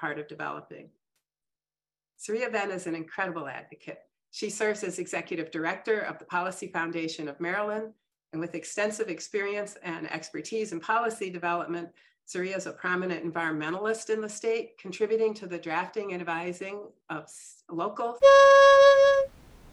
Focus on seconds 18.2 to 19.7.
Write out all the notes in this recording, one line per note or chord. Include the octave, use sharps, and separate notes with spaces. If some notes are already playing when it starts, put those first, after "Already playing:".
C#5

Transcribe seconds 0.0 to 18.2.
part of developing. Sarahia Benn is an incredible advocate. She serves as executive director of the Policy Foundation of Maryland, and with extensive experience and expertise in policy development, Sarahia is a prominent environmentalist in the state, contributing to the drafting and advising of local,